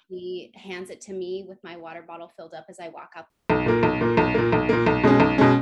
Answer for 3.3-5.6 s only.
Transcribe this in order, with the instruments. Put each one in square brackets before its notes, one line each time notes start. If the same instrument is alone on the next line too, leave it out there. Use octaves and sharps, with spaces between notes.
[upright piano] B1
A#2 A#3
B1
A#2 A#3
B1
A#2 A#3
B1
A#2 A#3
B1
B2 G#3 C#4
B1
B2 G#3 C#4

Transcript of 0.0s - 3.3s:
She hands it to me with my water bottle filled up as I walk out